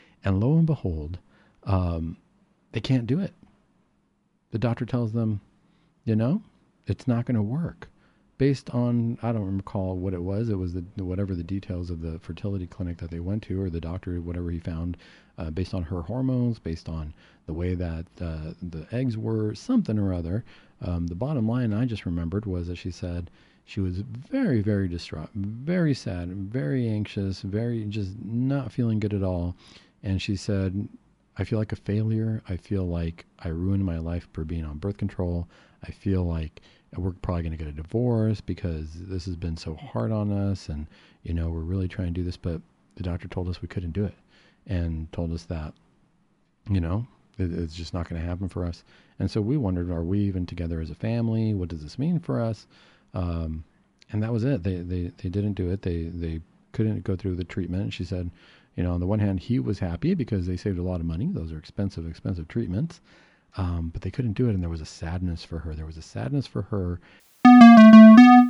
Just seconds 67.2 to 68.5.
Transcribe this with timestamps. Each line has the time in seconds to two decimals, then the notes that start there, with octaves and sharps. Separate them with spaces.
67.45 B3
67.61 A#3
67.77 A3
67.93 A3
68.17 B3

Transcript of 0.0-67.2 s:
and lo and behold, um, they can't do it. The doctor tells them, you know, it's not going to work. Based on, I don't recall what it was. It was the whatever the details of the fertility clinic that they went to, or the doctor, whatever he found, uh, based on her hormones, based on the way that uh, the eggs were, something or other. Um, the bottom line I just remembered was that she said she was very, very distraught, very sad, very anxious, very just not feeling good at all. And she said, I feel like a failure. I feel like I ruined my life for being on birth control. I feel like we're probably going to get a divorce because this has been so hard on us and you know we're really trying to do this but the doctor told us we couldn't do it and told us that you know it, it's just not going to happen for us. And so we wondered are we even together as a family? What does this mean for us? Um, and that was it. They, they they didn't do it. They they couldn't go through the treatment. She said you know on the one hand he was happy because they saved a lot of money. Those are expensive expensive treatments um, but they couldn't do it, and there was a sadness for her. There was a sadness for her,